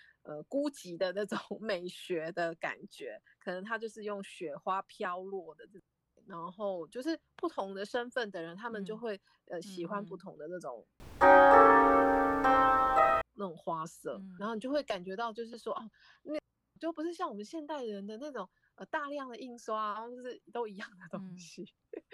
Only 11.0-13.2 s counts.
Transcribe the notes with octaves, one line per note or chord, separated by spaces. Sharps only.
C#4 D#4 F#4 G5
A#3 G4 A4
C4 G5
D#5 E5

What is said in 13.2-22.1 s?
那种花色，嗯、然后你就会感觉到，就是说，哦，那就不是像我们现代人的那种呃大量的印刷，然后就是都一样的东西。